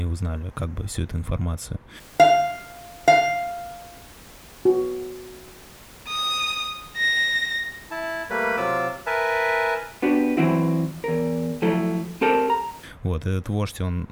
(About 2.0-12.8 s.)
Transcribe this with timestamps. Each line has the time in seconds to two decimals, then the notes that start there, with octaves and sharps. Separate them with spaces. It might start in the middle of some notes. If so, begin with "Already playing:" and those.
2.20 F5
3.08 F5
4.65 F#4
6.09 D#6
6.97 A#6
7.91 E4 A5
8.30 G3 A3 A#3 B4 B5
8.57 C3 F#3 F4 D6 E6
9.06 A#4 B4 E5 G#5 A5
10.02 B3 D4 F#4 G4
10.37 E3 F#3 C4 E4 F#4
11.04 E2 A#4
11.62 F3 F#3 A3 E4 A4
12.21 C4 G4 A4 A#4
12.50 A#5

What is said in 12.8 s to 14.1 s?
Вот, этот вождь, он...